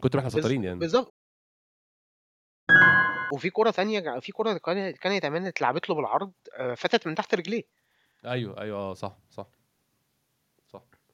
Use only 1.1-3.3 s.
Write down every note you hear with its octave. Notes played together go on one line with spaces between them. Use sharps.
G#6
F#6
C6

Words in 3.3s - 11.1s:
وفي كرة تانية في كرة كانت كانت اتلعبت له بالعرض آه، فاتت من تحت رجليه. أيوه أيوه آه صح صح. صح.